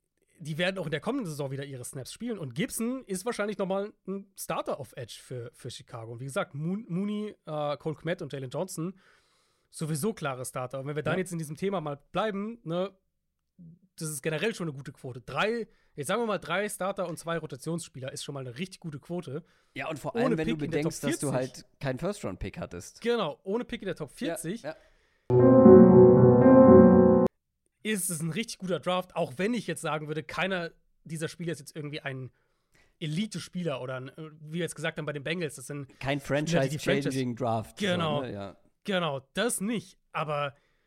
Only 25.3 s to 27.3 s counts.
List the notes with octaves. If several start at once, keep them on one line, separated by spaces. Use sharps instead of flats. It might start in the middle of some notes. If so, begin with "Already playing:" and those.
Already playing: B2
C4
F#3
B2
B2
C4
F#3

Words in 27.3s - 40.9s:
ist es ein richtig guter Draft, auch wenn ich jetzt sagen würde, keiner dieser Spieler ist jetzt irgendwie ein Elite-Spieler oder ein, wie wir jetzt gesagt haben bei den Bengals, das sind Kein Franchise-Changing Draft. Genau. So, ne? ja. Genau, das nicht. Aber